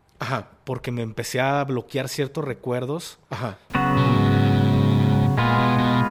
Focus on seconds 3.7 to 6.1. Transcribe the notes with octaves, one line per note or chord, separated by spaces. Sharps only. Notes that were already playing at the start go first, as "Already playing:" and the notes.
C#3 F#3 B3 F#4
B2
A#2
G#2
A#2 G#3 B3 F4
B2
B2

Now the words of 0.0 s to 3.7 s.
Ajá, porque me empecé a bloquear ciertos recuerdos ajá.